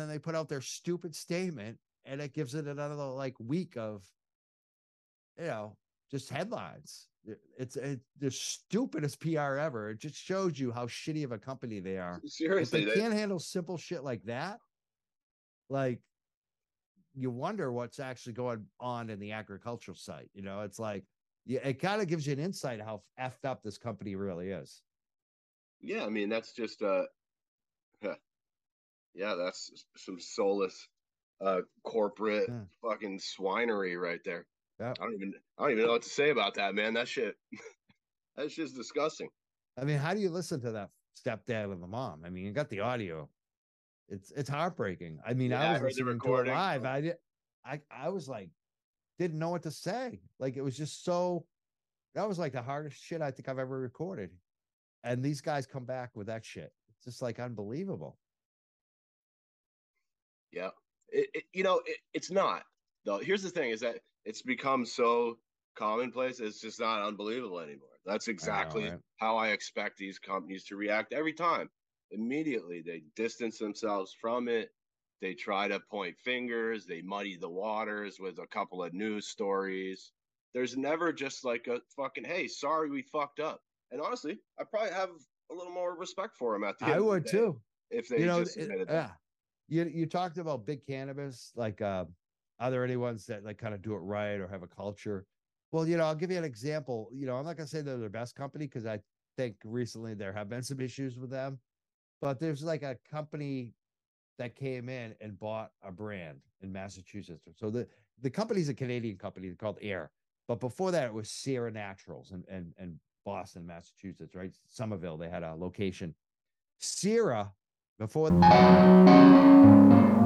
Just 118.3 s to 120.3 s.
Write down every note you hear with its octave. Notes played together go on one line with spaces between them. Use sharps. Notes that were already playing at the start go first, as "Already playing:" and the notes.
Already playing: F2
G#5
F#3 D#5 F#5
F#3
C#4 D#5 F#5
C#4
G#2
A#3